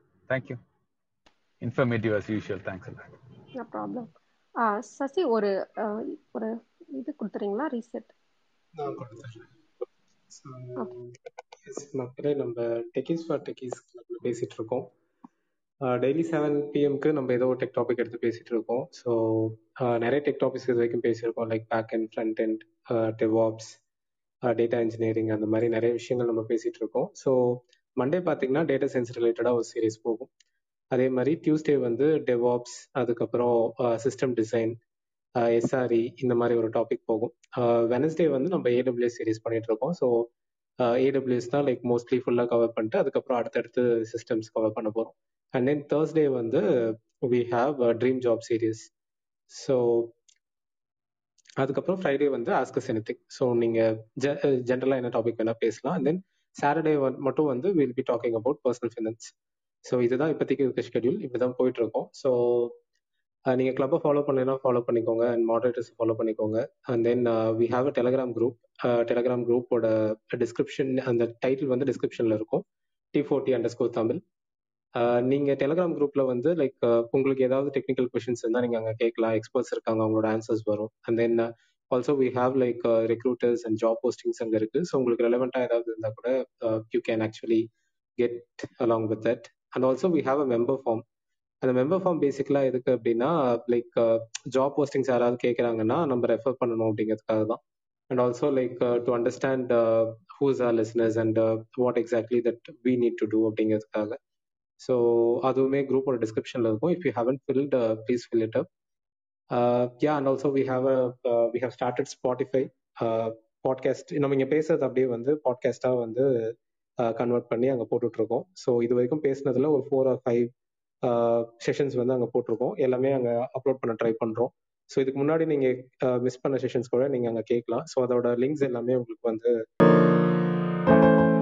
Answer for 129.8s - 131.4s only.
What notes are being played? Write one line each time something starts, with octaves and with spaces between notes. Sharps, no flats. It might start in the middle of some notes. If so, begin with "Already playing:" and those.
Already playing: D3 F3 A#3 D#4 C#5
E3 A3 C#4 C5
C5
C5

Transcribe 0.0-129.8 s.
Thank you. Informative as usual. Thanks a lot. No problem Sasi ஒரு uh, ஒரு இது கொடுத்துறீங்களா reset நான் கொடுத்துட்றேன் S மக்களே நம்ம டெக்கிஸ் ஃபார் டெக்கிஸ் கிளப்ல பேசிட்டு இருக்கோம் டெய்லி செவன் பிஎம்க்கு நம்ம ஏதோ ஒரு டெக் டாபிக் எடுத்து பேசிட்டு இருக்கோம் ஸோ நிறைய டெக் டாபிக்ஸ் இது வரைக்கும் பேசியிருக்கோம். Like back and front and devops data engineering அந்த மாதிரி நிறைய விஷயங்கள் நம்ம பேசிட்டு இருக்கோம் ஸோ மண்டே பார்த்தீங்கன்னா டேட்டா சயின்ஸ் ரிலேட்டடாக ஒரு சீரிஸ் போகும். அதே மாதிரி டியூஸ்டே வந்து டெவாப்ஸ் அதுக்கப்புறம் சிஸ்டம் டிசைன் எஸ்ஆர்இ இந்த மாதிரி ஒரு டாபிக் போகும். வெனஸ்டே வந்து நம்ம ஏடபிள்யூஎஸ் சீரிஸ் பண்ணிட்டு இருக்கோம். ஸோ ஏடபிள்யூஎஸ் தான் லைக் மோஸ்ட்லி ஃபுல்லாக கவர் பண்ணிட்டு அதுக்கப்புறம் அடுத்தடுத்து சிஸ்டம்ஸ் கவர் பண்ண போகிறோம் அண்ட் தென் தேர்ஸ்டே வந்து we have dream job series so அதுக்கப்புறம் ஃப்ரைடே வந்து ஆஸ்கஸ் எனிதிங் ஸோ நீங்கள் ஜென்ரலாக என்ன டாபிக் வேணால் பேசலாம். அண்ட் தென் சாட்டர்டே மட்டும் வந்து will be talking about personal finance so இதுதான் இப்போதைக்கு இருக்க ஷெடியூல் இப்படி தான் போயிட்டு இருக்கோம். ஸோ நீங்கள் கிளப்பை ஃபாலோ பண்ணலாம் ஃபாலோ பண்ணிக்கோங்க அண்ட் மாடரேட்டர்ஸ் ஃபாலோ பண்ணிக்கோங்க. And then we have a Telegram group Telegram குரூப்போட டிஸ்கிரிப்ஷன் அந்த டைட்டில் வந்து டிஸ்கிரிப்ஷனில் இருக்கும். T forty under score Tamil நீங்கள் டெலகிராம் குரூப்பில் வந்து லைக் உங்களுக்கு ஏதாவது டெக்னிக்கல் கொஷின்ஸ் இருந்தால் நீங்கள் அங்கே கேட்கலாம். எக்ஸ்பர்ட்ஸ் இருக்காங்க அவங்களோட ஆன்சர்ஸ் வரும். And then also we have like recruiters and job postings அங்கே இருக்குது ஸோ உங்களுக்கு ரெலவெண்ட்டாக ஏதாவது இருந்தால் கூட you can actually get along with that and also we have a member form அந்த மெம்பர் ஃபார்ம் பேசிக்கலாக எதுக்கு அப்படின்னா லைக் ஜாப் போஸ்டிங்ஸ் யாராவது கேட்குறாங்கன்னா நம்ம ரெஃபர் பண்ணணும் அப்படிங்கிறதுக்காக தான். And also like to understand who's are listeners and what exactly that we need to do அப்படிங்கிறதுக்காக. ஸோ அதுவுமே குரூப்போட டிஸ்கிரிப்ஷனில் இருக்கும். If you haven't filled please fill it up yeah and also we have we have started Spotify podcast நம்ம இங்கே பேசுறது அப்படியே வந்து பாட்காஸ்டாக வந்து uh, கன்வெர்ட் பண்ணி அங்கே போட்டுட்ருக்கோம். ஸோ இது வரைக்கும் பேசினதுல ஒரு ஃபோர் ஆர் ஃபைவ் செஷன்ஸ் வந்து அங்கே போட்டிருக்கோம். எல்லாமே அங்கே அப்லோட் பண்ண ட்ரை பண்ணுறோம் ஸோ இதுக்கு முன்னாடி நீங்கள் மிஸ் பண்ண செஷன்ஸ் கூட நீங்கள் அங்கே கேட்கலாம். ஸோ அதோட லிங்க்ஸ் எல்லாமே உங்களுக்கு வந்து